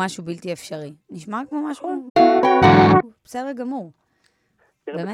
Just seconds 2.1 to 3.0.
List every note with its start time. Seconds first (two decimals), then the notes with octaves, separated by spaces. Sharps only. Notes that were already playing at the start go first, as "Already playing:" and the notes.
2.16 A3 B3 E4 F#4 F5
2.43 C4 B4 C#5 G5 B5
2.62 G#2 D3 E3 F#3 A#3 D4 F#5